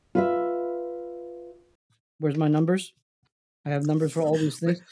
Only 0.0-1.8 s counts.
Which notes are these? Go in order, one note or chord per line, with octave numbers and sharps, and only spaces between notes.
F4 B4 E5